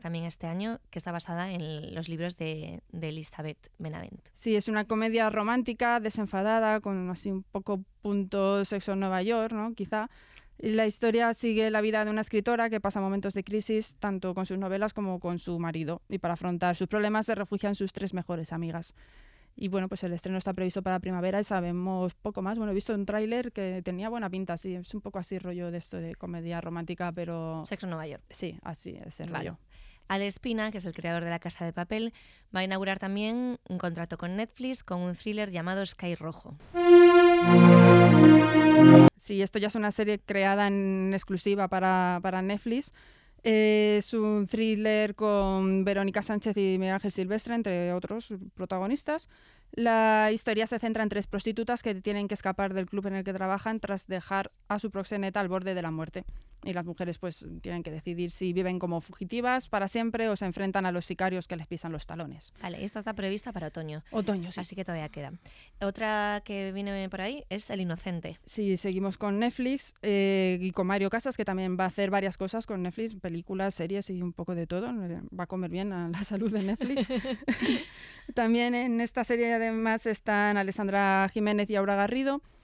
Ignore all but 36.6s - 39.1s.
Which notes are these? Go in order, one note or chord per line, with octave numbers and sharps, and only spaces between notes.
F4
A#2 F3 F4
F4
D#4
C3 F3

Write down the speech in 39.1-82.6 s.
Sí, esto ya es una serie creada en exclusiva para, para Netflix. Es un thriller con Verónica Sánchez y Miguel Ángel Silvestre, entre otros protagonistas. La historia se centra en tres prostitutas que tienen que escapar del club en el que trabajan tras dejar a su proxeneta al borde de la muerte. Y las mujeres pues tienen que decidir si viven como fugitivas para siempre o se enfrentan a los sicarios que les pisan los talones. Vale, esta está prevista para otoño. Otoño, sí. Así que todavía queda. Otra que viene por ahí es El Inocente. Sí, seguimos con Netflix eh, y con Mario Casas, que también va a hacer varias cosas con Netflix, películas, series y un poco de todo. Va a comer bien a la salud de Netflix. también en esta serie además están Alessandra Jiménez y Aura Garrido